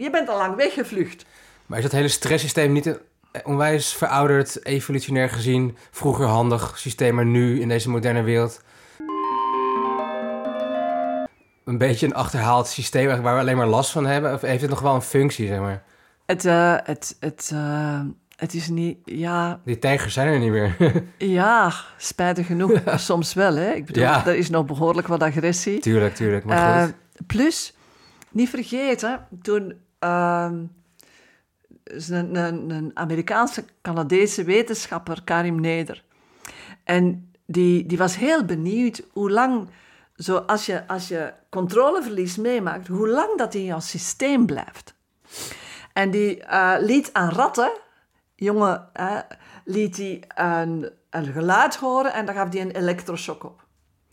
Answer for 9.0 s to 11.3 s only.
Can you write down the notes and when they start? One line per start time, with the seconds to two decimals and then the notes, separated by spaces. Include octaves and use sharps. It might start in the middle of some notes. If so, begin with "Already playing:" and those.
Already playing: D#4
9.08 G4 C6
9.24 A#5
9.31 C4
9.39 C6
9.53 G4 C6
9.68 A#5
9.76 A#3
9.84 G5
9.99 A#3 D#5
10.14 C5
10.22 A#3
10.30 C5
10.45 C4 D#5
10.55 C5
10.60 D#5
10.67 C4
10.74 F5
10.89 C4 D#5
11.04 D#5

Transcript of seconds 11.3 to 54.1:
een beetje een achterhaald systeem waar we alleen maar last van hebben? Of heeft het nog wel een functie, zeg maar? Het, eh, het, het, eh, het is niet, ja, Die tijgers zijn er niet meer. Ja, spijtig genoeg. Soms wel, hè. Ik bedoel, Ja. er is nog behoorlijk wat agressie. tuurlijk, tuurlijk, maar Eh, goed. plus, niet vergeten, toen ehm, is een, Amerikaanse, Canadese wetenschapper, Karim Neder. En die, die was heel benieuwd hoe lang, zo als, je, als je controleverlies meemaakt, hoe lang dat in jouw systeem blijft. En die eh, liet aan ratten, jongen, eh, liet hij een, een geluid horen en dan gaf hij een elektroshock op.